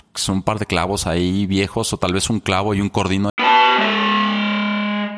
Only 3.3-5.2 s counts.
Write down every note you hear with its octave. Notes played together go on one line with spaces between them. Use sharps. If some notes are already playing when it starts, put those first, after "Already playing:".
B3 A5
G#3 E5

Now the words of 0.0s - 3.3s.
son un par de clavos ahí viejos, o tal vez un clavo y un cordino